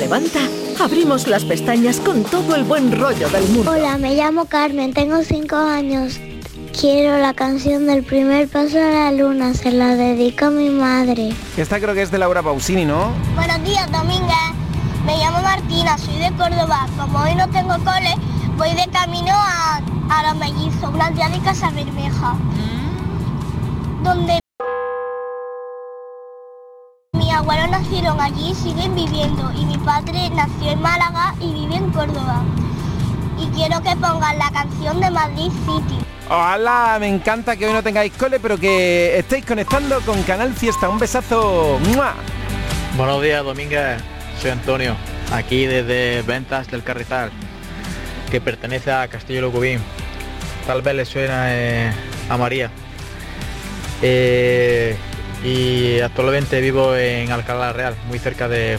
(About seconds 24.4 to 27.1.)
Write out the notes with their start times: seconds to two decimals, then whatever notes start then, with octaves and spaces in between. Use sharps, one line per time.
24.60 B4 G5 C6 D#6 G#6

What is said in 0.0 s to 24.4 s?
Levanta abrimos las pestañas con todo el buen rollo del mundo. Hola, me llamo Carmen, tengo 5 años. Quiero la canción del primer paso a la luna, se la dedico a mi madre. Esta creo que es de Laura Pausini, ¿no? Buenos días, Domínguez. Me llamo Martina, soy de Córdoba. Como hoy no tengo cole, voy de camino a, a los mellizos, una tía de Casa Bermeja. Donde